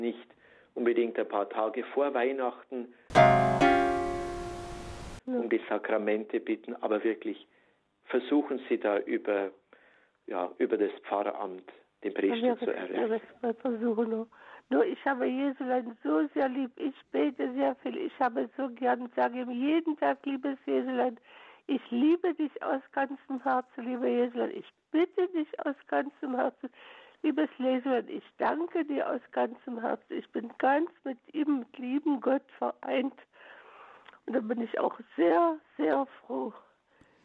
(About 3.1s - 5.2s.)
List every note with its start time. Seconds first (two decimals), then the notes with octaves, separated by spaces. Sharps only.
3.15 C3 F#3 G#3 F5
3.61 C#4 F4 G4